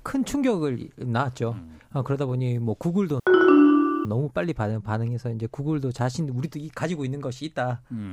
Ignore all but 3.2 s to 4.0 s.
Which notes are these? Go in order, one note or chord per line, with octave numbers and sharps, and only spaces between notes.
F#4
E4
F#4
D4